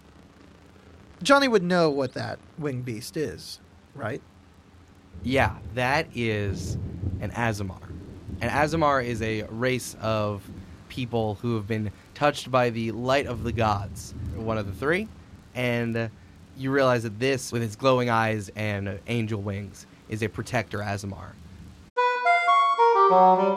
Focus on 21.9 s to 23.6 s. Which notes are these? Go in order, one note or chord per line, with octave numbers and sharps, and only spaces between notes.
B4
F5
C#6
A#4
G4
F#3
G3